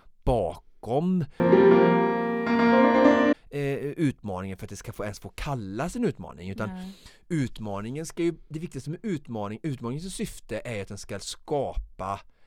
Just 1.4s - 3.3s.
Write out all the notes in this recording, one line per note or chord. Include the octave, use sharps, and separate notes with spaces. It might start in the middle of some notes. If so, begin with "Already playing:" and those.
Already playing: F3 A#3 C4
G3
A#3
A#3
A#3
C4
D4
C4
D4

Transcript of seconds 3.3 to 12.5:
eh, utmaningen för att det ska få ens få kallas en utmaning utan Nej. utmaningen ska ju, det viktigaste med utmaning, utmaningens syfte är att den ska skapa